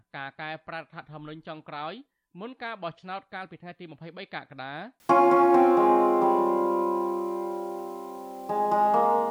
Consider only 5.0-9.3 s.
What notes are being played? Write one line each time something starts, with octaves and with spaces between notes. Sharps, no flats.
C#4 F4
C#4
C4
G#3
G3
G#3
G#3
A#3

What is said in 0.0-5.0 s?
ការកែប្រែរដ្ឋធម្មនុញ្ញចុងក្រោយ មុនការបោះឆ្នោតកាលពីថ្ងៃទី23កក្កដា